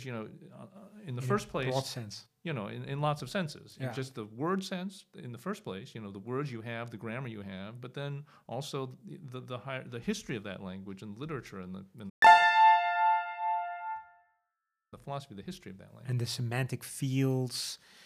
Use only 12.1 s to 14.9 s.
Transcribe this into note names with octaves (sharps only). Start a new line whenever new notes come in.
F5 A5 A6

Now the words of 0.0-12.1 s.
you know, uh, in the In first place, broad sense. you know, in, in lots of senses. In Yeah. just the word sense, in the first place, you know, the words you have, the grammar you have, but then also the the the, higher, the history of that language and literature and the and